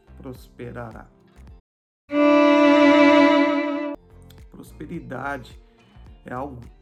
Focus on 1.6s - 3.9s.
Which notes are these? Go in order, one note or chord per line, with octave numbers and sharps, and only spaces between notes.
D4 E4